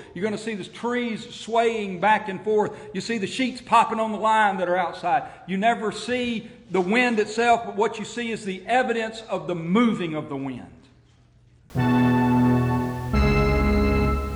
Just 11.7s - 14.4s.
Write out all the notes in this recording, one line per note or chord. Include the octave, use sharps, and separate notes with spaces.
E2 B2 F#4 A5
G1 C#2 G#3 E6 C7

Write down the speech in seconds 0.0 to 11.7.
You're going to see the trees swaying back and forth. You see the sheets popping on the line that are outside. You never see the wind itself, but what you see is the evidence of the moving of the wind